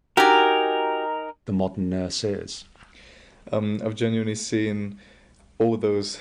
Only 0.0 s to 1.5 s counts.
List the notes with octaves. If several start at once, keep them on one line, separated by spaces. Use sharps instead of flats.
D#4 F#4 G4 A#4 G#5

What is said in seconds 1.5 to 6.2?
the modern nurse is. Um, I've genuinely seen all those